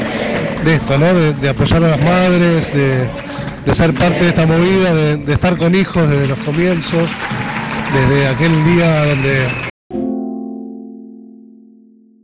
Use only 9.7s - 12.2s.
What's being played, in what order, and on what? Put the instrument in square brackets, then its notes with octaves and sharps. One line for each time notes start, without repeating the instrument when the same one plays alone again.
[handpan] A3 C4 F4 F#4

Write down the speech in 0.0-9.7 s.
esto, ¿no? De, apoyar a las madres, de, ser parte de esta movida, de, estar con hijos desde los comienzos, desde aquel día donde